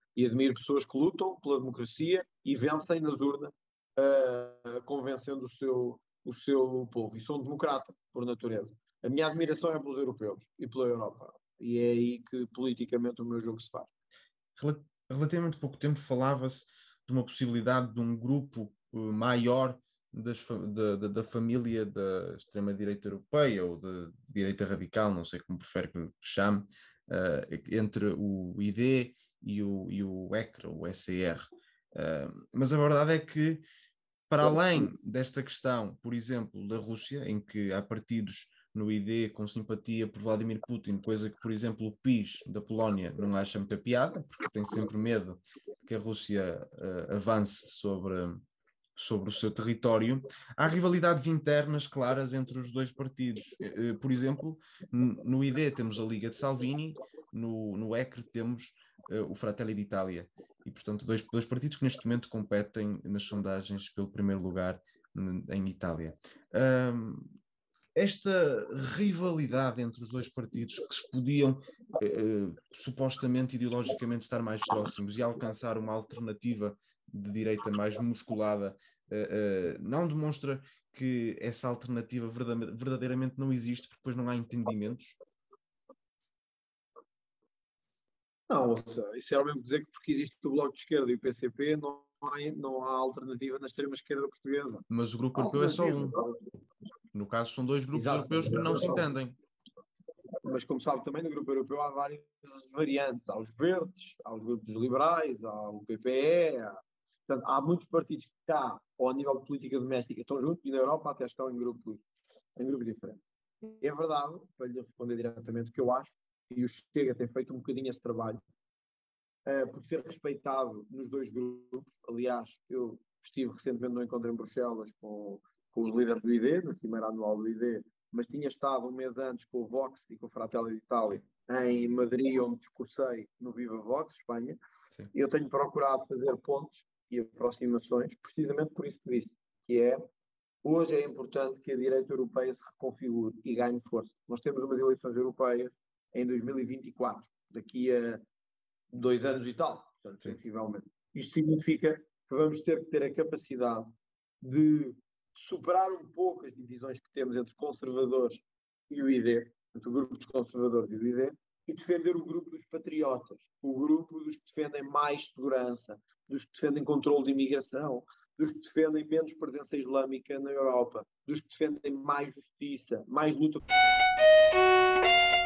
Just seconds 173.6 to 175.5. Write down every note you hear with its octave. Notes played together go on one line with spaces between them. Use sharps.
F#5
D#5
F#4
F5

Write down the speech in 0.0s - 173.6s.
E admiro pessoas que lutam pela democracia e vencem nas urnas, uh, convencendo o seu, o seu povo. E sou um democrata, por natureza. A minha admiração é pelos europeus e pela Europa. E é aí que politicamente o meu jogo se faz. Relativamente pouco tempo falava-se de uma possibilidade de um grupo uh, maior das, da, da, da, família da extrema-direita europeia ou da direita radical, não sei como prefere que chame, uh, entre o ID e o, e o ECR, o SER. Uh, mas a verdade é que, para além desta questão, por exemplo, da Rússia, em que há partidos no ID com simpatia por Vladimir Putin, coisa que, por exemplo, o PIS da Polónia não acha muita piada, porque tem sempre medo de que a Rússia uh, avance sobre, sobre o seu território. Há rivalidades internas claras entre os dois partidos. Uh, por exemplo, no ID temos a Liga de Salvini, no, no ECR temos uh, o Fratelli d'Italia. E, portanto, dois, dois partidos que neste momento competem nas sondagens pelo primeiro lugar em Itália. Um, esta rivalidade entre os dois partidos que se podiam eh, supostamente ideologicamente estar mais próximos e alcançar uma alternativa de direita mais musculada eh, eh, não demonstra que essa alternativa verdadeiramente não existe porque depois não há entendimentos? Não, isso é o mesmo dizer que porque existe o Bloco de Esquerda e o PCP não há, não há alternativa na extrema-esquerda portuguesa. Mas o grupo europeu é só um. No caso, são dois grupos Exato. europeus que não se entendem. Mas, como sabe, também no grupo europeu há várias variantes. Há os verdes, há os grupos liberais, há o PPE. Há, portanto, há muitos partidos que cá, ou a nível de política doméstica, estão juntos e na Europa até estão em grupos, em grupos diferentes. É verdade, para lhe responder diretamente, o que eu acho, e o Chega tem feito um bocadinho esse trabalho, uh, por ser respeitado nos dois grupos. Aliás, eu estive recentemente no encontro em Bruxelas com, com os líderes do ID, na Cimeira Anual do ID, mas tinha estado um mês antes com o Vox e com o Fratelli d'Italia em Madrid, onde discursei no Viva Vox, Espanha. Sim. Eu tenho procurado fazer pontos e aproximações, precisamente por isso que disse, que é hoje é importante que a direita europeia se reconfigure e ganhe força. Nós temos umas eleições europeias em 2024, daqui a dois anos e tal, portanto, sensivelmente. Isto significa que vamos ter que ter a capacidade de superar um pouco as divisões que temos entre conservadores e o ID, entre o grupo dos conservadores e o ID, e defender o grupo dos patriotas, o grupo dos que defendem mais segurança, dos que defendem controle de imigração, dos que defendem menos presença islâmica na Europa, dos que defendem mais justiça, mais luta